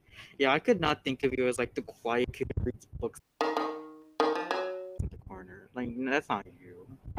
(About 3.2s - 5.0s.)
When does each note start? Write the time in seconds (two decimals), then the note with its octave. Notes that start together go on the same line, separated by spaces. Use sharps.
3.41 D#3
3.57 D#3
4.20 D#3
4.35 F3
4.51 F#3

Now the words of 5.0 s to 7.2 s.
in the corner. Like no, that's not you.